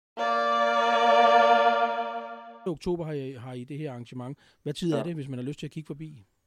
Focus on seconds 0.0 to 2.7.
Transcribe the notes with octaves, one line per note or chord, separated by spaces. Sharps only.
A#3 D5